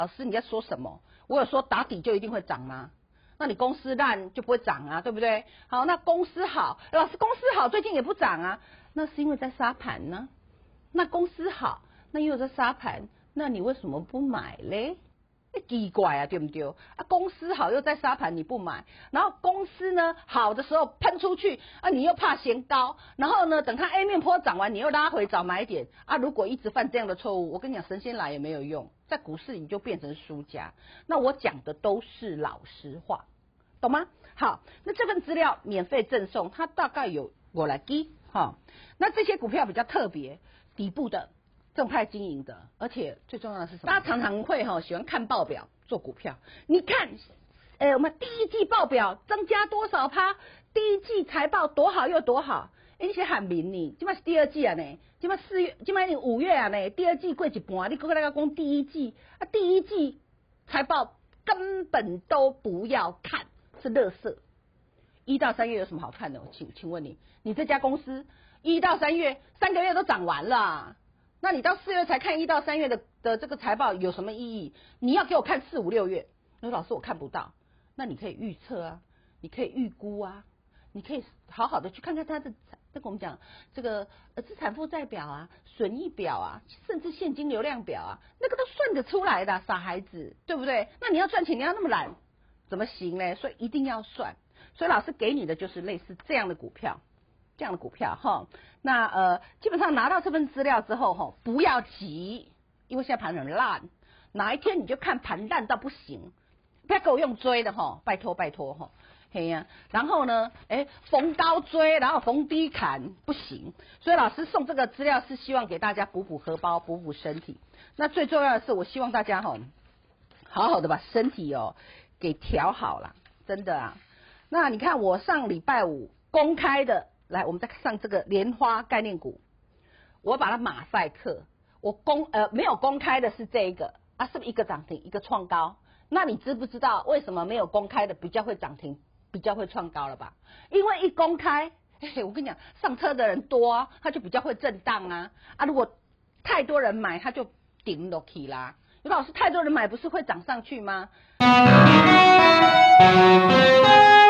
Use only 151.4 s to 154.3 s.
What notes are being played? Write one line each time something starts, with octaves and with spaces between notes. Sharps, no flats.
B3
C2
D#3
F#4
E4
F#5
F#3
C4
G#4